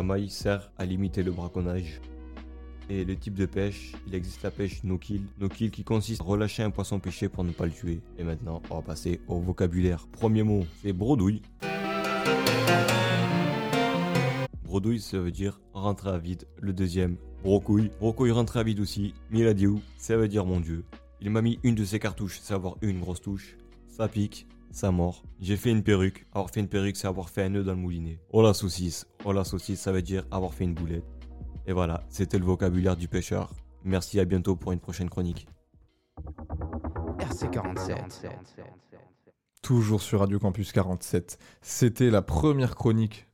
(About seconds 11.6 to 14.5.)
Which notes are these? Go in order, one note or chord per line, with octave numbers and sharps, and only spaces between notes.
E3 G3
E4
F3 G3
D#3 C4
A#2 E3
F3 G#3
A#2 F#3
F3
D3
A3
A#3 C4
F3
C3 B3